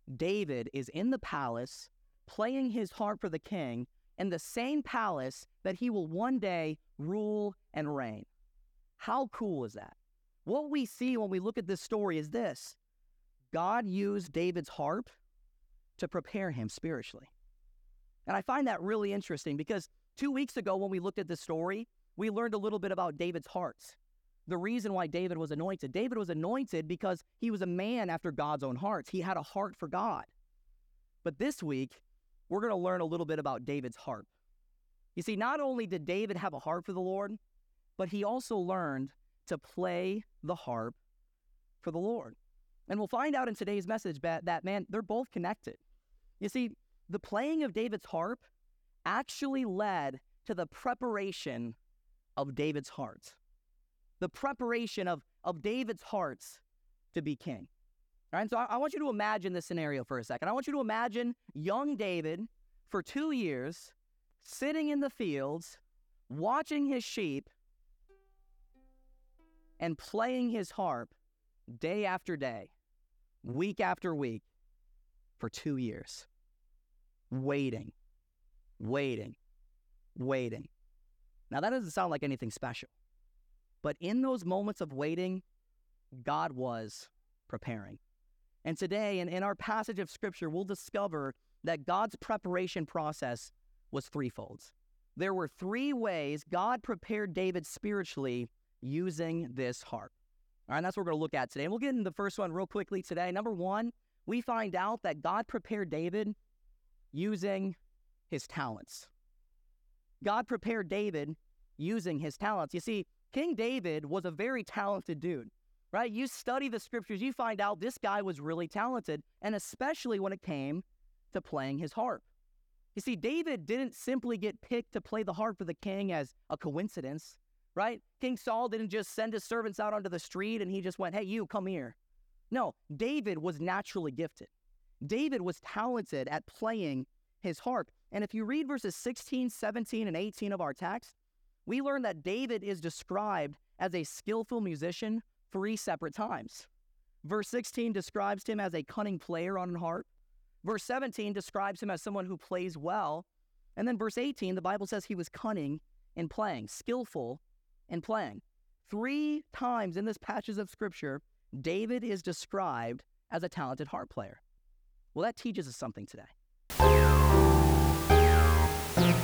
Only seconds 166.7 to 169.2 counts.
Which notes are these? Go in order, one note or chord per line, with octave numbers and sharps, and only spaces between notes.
D2 G#4 C5 A5
E3 G3 G4
D#2 G#4 G5
E1 F3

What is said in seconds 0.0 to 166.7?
David is in the palace playing his harp for the king in the same palace that he will one day rule and reign. How cool is that? What we see when we look at this story is this God used David's harp to prepare him spiritually. And I find that really interesting because two weeks ago, when we looked at this story, we learned a little bit about David's hearts. The reason why David was anointed. David was anointed because he was a man after God's own heart. He had a heart for God. But this week, we're going to learn a little bit about David's harp. You see, not only did David have a heart for the Lord, but he also learned to play the harp for the Lord. And we'll find out in today's message that, that man, they're both connected. You see, the playing of David's harp actually led to the preparation of David's heart. The preparation of, of David's hearts to be king. All right, so I, I want you to imagine this scenario for a second. I want you to imagine young David for two years sitting in the fields, watching his sheep, and playing his harp day after day, week after week, for two years, waiting, waiting, waiting. Now, that doesn't sound like anything special, but in those moments of waiting, God was preparing. And today, in, in our passage of scripture, we'll discover that God's preparation process was threefold. There were three ways God prepared David spiritually using this harp. All right, that's what we're going to look at today. And we'll get into the first one real quickly today. Number one, we find out that God prepared David using his talents. God prepared David using his talents. You see, King David was a very talented dude, right? You study the scriptures, you find out this guy was really talented, and especially when it came to playing his harp. You see, David didn't simply get picked to play the harp for the king as a coincidence right? King Saul didn't just send his servants out onto the street and he just went, hey, you come here. No, David was naturally gifted. David was talented at playing his harp. And if you read verses 16, 17, and 18 of our text, we learn that David is described as a skillful musician three separate times. Verse 16 describes him as a cunning player on a harp. Verse 17 describes him as someone who plays well. And then verse 18, the Bible says he was cunning in playing, skillful in playing. Three times in this passage of scripture, David is described as a talented harp player. Well, that teaches us something today.